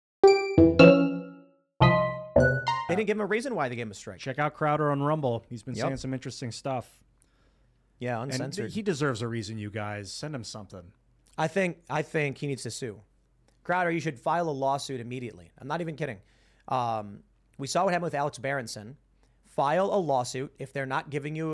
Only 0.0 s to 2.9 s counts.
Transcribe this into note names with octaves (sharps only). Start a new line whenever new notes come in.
G4 D7
F2 E3
E3 F3 C#4 E6 F6
C2 C3 F3 D#5 C6 B6
E2 C3 F#6
A#5 C6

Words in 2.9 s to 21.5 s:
they didn't give him a reason why they gave him a strike. Check out Crowder on Rumble. He's been Yep. saying some interesting stuff. Yeah, And uncensored. he deserves a reason, you guys. Send him something. I think I think he needs to sue. Crowder, you should file a lawsuit immediately. I'm not even kidding. Um, we saw what happened with Alex Berenson. file a lawsuit if they're not giving you.